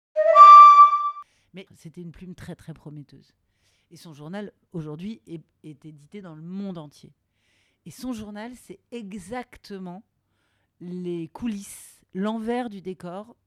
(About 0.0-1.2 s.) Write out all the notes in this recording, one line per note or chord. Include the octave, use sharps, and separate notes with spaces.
D#5
E5
D6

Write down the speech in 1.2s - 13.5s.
Mais c'était une plume très, très prometteuse. Et son journal, aujourd'hui, est, édité dans le monde entier. Et son journal, c'est exactement les coulisses, l'envers du décor.